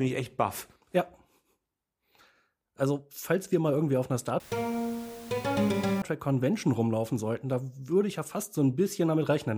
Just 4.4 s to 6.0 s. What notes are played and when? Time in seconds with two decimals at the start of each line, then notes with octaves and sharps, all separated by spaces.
4.52 A#3
5.31 B3
5.45 C#4
5.57 G#3
5.70 G3
5.83 G3